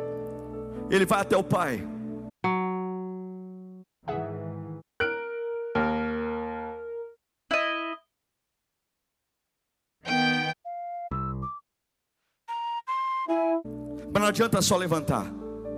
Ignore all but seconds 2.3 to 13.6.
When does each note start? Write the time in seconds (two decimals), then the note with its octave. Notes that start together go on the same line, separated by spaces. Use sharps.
2.44 F#3
4.08 G#2 D#3 E3 G#4 E5 F#5
5.00 A#4 F#6 D7
5.75 D#2 A#4
7.51 E4 D#5
10.06 D#3 B3 G5
10.65 F5
11.11 C2 E6
11.42 D6
12.48 A#5
12.88 C6
13.29 E4 G#5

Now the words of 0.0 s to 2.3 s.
Ele vai até o Pai,